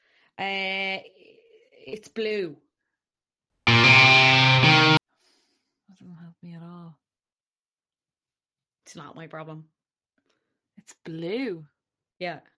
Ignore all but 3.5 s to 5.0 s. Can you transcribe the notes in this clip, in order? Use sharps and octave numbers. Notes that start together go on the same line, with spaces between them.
A#2
C3
D#3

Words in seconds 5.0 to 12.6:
That doesn't help me at all. It's not my problem. It's blue. Yeah.